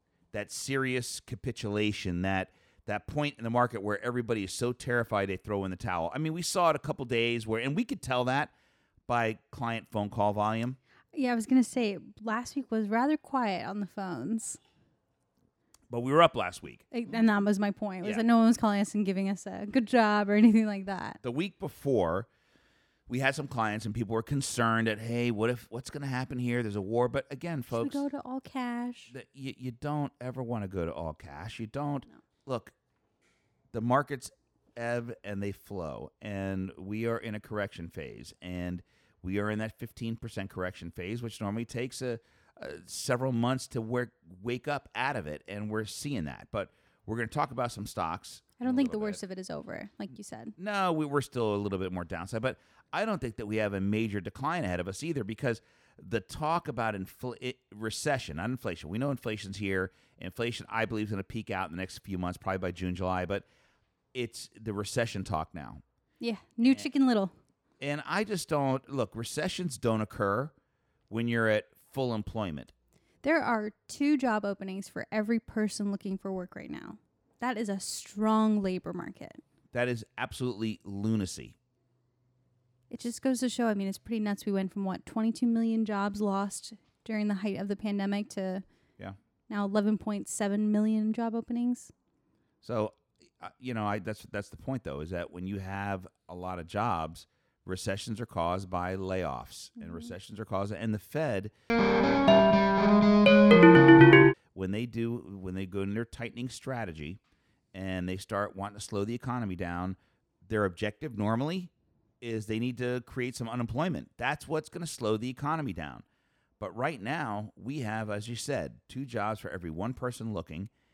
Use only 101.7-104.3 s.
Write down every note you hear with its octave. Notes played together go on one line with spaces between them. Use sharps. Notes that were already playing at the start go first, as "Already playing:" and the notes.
Already playing: A#3
G3
C#4
G3 E5
G3
G#3
G#3
G#3 C#5
F3 A#4
E4
C#3 E4
E4
C#3 F4
G4